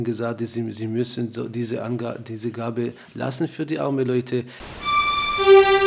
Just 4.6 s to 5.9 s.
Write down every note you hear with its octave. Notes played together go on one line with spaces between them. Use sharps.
D6
G4